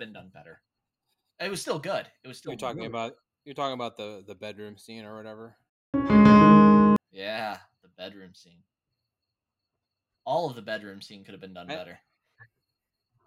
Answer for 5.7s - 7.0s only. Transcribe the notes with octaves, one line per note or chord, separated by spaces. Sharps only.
C#4
G#3
G#3
D#3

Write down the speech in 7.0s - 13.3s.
yeah, the bedroom scene. All of the bedroom scene could have been done I- better.